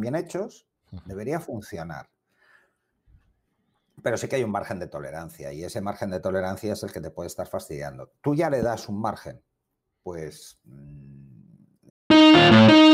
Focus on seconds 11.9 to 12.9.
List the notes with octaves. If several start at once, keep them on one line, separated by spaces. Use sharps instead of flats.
D#4
D#2 F4
A2
D#4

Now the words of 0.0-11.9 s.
bien hechos, debería funcionar. Pero sí que hay un margen de tolerancia y ese margen de tolerancia es el que te puede estar fastidiando. Tú ya le das un margen, pues mm,